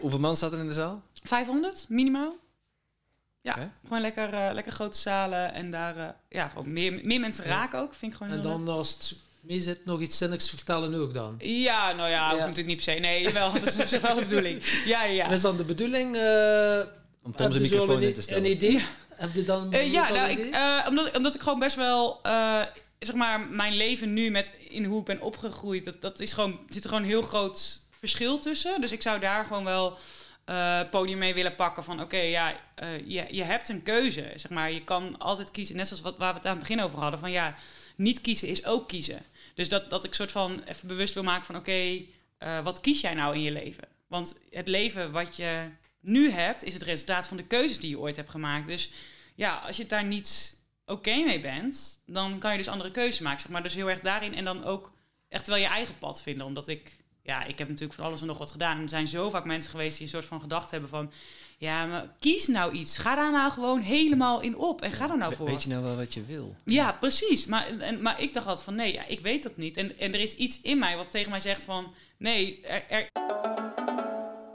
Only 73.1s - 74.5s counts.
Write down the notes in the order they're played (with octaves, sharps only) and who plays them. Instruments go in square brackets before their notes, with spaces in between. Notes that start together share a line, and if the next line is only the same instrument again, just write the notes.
[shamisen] D4 F#4
G#3
A3
A3 C#4
B3 D4
B3 D4
A3 C#4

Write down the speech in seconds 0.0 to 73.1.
Hoeveel man staat er in de zaal? 500, minimaal. Ja, gewoon lekker, eh, lekker grote zalen. En daar, eh, ja, gewoon meer, meer mensen raken ook. Vind ik gewoon En heel leuk. dan als het mee zit, nog iets zinnigs vertellen ook dan. Ja, nou ja, hoeft Ja. natuurlijk niet per se. Nee, wel, dat is op zich wel de bedoeling. Ja, ja, ja. is dan de bedoeling... eh Om Tom zijn microfoon een, in te stellen. Een idee? Heb je dan Eh, ja, nou, ik, eh, omdat, omdat ik gewoon best wel, eh, zeg maar, mijn leven nu met in hoe ik ben opgegroeid, dat, dat is gewoon, zit er gewoon een heel groot verschil tussen. Dus ik zou daar gewoon wel eh podium mee willen pakken van, oké, ja, eh, je, je hebt een keuze, zeg maar. Je kan altijd kiezen, net zoals wat, waar we het aan het begin over hadden, van ja, niet kiezen is ook kiezen. Dus dat, dat ik soort van even bewust wil maken van, oké, eh, wat kies jij nou in je leven? Want het leven wat je nu hebt, is het resultaat van de keuzes die je ooit hebt gemaakt. Dus ja, als je daar niet oké mee bent, dan kan je dus andere keuzes maken. Zeg maar. Dus heel erg daarin en dan ook echt wel je eigen pad vinden. Omdat ik, ja, ik heb natuurlijk van alles en nog wat gedaan. En er zijn zo vaak mensen geweest die een soort van gedacht hebben van... Ja, maar kies nou iets. Ga daar nou gewoon helemaal in op. En ga er nou voor. Weet je nou wel wat je wil? Ja, precies. Maar, en, maar ik dacht altijd van nee, ja, ik weet dat niet. En, en er is iets in mij wat tegen mij zegt van nee, er, er